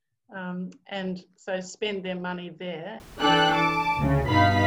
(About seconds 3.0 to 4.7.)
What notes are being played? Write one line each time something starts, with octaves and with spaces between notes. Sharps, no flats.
E3 D4 A4 G5 F#6
A5 D6
D2 C#3
G2 B2 D#4 F5 B5 B6